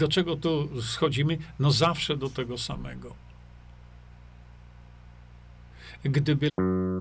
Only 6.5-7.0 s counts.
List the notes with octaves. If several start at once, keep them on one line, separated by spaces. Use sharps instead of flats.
F#2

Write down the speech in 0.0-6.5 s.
do czego tu schodzimy? No zawsze do tego samego. Gdyby